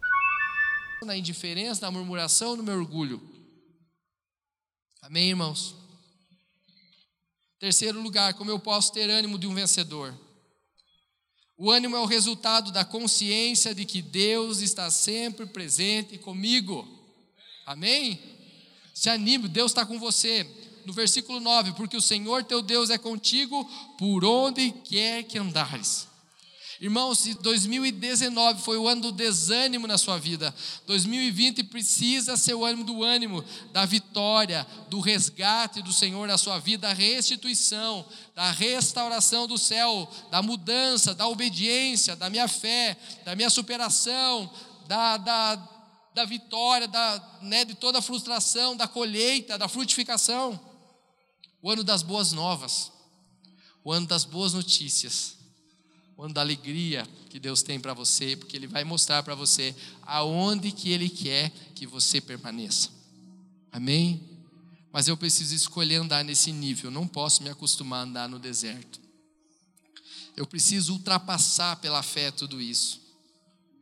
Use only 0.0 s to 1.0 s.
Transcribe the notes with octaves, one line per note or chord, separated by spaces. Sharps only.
F#6
C#6
E7
D6
A6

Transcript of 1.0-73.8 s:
na indiferença, na murmuração, no meu orgulho. Amém, irmãos? Terceiro lugar, como eu posso ter ânimo de um vencedor? O ânimo é o resultado da consciência de que Deus está sempre presente comigo. Amém? Se anime, Deus está com você. No versículo 9: Porque o Senhor teu Deus é contigo por onde quer que andares. Irmãos, 2019 foi o ano do desânimo na sua vida. 2020 precisa ser o ano do ânimo, da vitória, do resgate do Senhor na sua vida, da restituição, da restauração do céu, da mudança, da obediência, da minha fé, da minha superação, da, da, da vitória, da, né, de toda a frustração, da colheita, da frutificação. O ano das boas novas, o ano das boas notícias o ano da alegria que Deus tem para você, porque Ele vai mostrar para você aonde que Ele quer que você permaneça. Amém? Mas eu preciso escolher andar nesse nível, eu não posso me acostumar a andar no deserto. Eu preciso ultrapassar pela fé tudo isso.